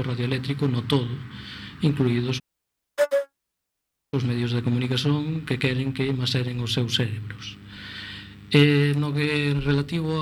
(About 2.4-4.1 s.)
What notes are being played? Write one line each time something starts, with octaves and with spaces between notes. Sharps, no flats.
D5
C#5